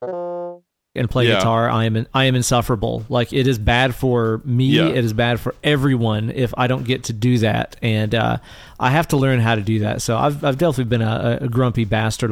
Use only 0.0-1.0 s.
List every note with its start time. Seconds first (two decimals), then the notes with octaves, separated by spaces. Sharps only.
0.02 B2
0.07 F#3
0.12 F3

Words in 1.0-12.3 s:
and play Yeah. guitar, I am I am insufferable. Like it is bad for me. Yeah. It is bad for everyone if I don't get to do that, and uh, I have to learn how to do that. So I've I've definitely been a, a grumpy bastard